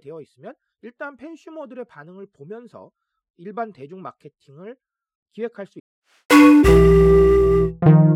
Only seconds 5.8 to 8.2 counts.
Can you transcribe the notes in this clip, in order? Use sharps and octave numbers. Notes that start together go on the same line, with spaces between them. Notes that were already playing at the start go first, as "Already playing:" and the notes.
D4 B4 C#6 D#7
B1 E3 G4
D#3 F3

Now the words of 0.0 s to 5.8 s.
되어 있으면 일단 팬슈머들의 반응을 보면서 일반 대중 마케팅을 기획할 수